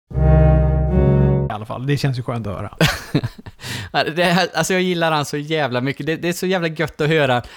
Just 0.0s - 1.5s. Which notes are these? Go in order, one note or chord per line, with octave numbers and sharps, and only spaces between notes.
C2 D#3
C#2 F#3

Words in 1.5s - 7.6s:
i alla fall. Det känns ju skönt att höra. Det, här- alltså jag gillar han så jävla mycket. Det, det är så jävla gött att höra.